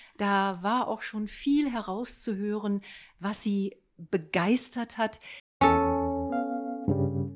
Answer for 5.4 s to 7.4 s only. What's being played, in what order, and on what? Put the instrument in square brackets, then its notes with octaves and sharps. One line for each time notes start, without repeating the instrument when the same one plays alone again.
[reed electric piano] E2 [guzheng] C#4 A4
[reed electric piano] B3 F5
G2 C#3 G3